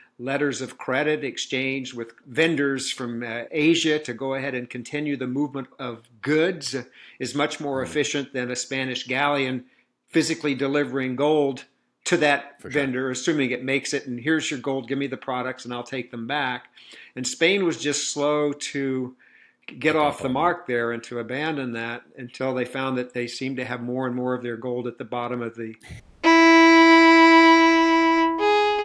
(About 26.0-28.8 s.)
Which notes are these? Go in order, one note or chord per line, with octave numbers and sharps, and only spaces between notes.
E4
G#4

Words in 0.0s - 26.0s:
letters of credit exchanged with vendors from uh, Asia to go ahead and continue the movement of goods is much more efficient than a Spanish galleon physically delivering gold to that sure. vendor, assuming it makes it, and here's your gold, give me the products, and I'll take them back. And Spain was just slow to get off the mark there and to abandon that until they found that they seemed to have more and more of their gold at the bottom of the